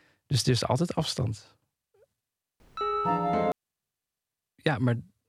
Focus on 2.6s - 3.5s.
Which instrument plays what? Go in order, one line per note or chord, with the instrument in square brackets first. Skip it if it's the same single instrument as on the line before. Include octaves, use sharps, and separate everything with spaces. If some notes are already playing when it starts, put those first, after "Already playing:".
[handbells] G#4 E6
[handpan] E3 F3 D4 [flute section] F5 A5 A#5
[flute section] F5
[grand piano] G#3 C4 A4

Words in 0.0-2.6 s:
Dus er is altijd afstand.